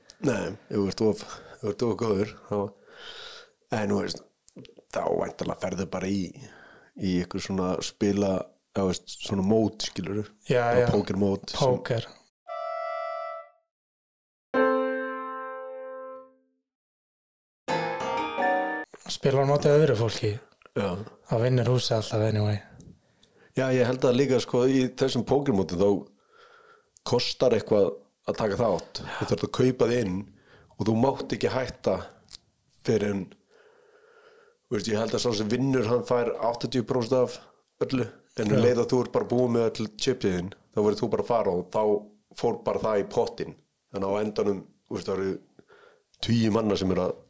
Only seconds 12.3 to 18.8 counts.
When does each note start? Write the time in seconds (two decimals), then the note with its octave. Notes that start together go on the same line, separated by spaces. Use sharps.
12.47 D5 E5 F5
14.54 C4 A4
17.68 A#2 E3 C4 G#4 A4 B4
18.00 C#2 C3 A#3
18.17 D#4 G#4 D7
18.38 G3 B3 C#4 C#5 F#5 A6